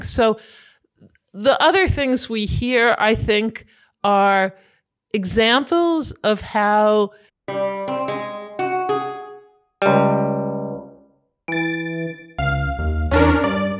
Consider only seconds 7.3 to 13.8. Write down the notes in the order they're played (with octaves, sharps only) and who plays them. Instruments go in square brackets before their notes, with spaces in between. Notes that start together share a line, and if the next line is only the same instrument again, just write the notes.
[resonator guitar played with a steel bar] G3
C4
G#3
F#4
G#4
[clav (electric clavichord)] C#2 G3
[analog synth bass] E3 [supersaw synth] A6 D7
[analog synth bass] C#2 [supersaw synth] F5
[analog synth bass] D#2
[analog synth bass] E2 [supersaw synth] C#4 D4 A#4
[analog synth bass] G2 [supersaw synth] D5